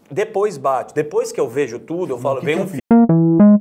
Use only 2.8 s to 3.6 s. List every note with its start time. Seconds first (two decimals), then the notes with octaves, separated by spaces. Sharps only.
2.91 A#3
3.09 E3
3.39 G#3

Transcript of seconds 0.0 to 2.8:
Depois bate. Depois que eu vejo tudo, eu falo, que vem que um eu fiz?